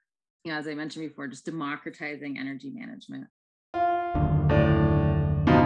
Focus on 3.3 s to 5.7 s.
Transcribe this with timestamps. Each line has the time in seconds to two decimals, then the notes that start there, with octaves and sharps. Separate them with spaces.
3.74 F4
4.15 F#1 D#2 D3
4.49 A2 D4
5.47 B2 F3 D#4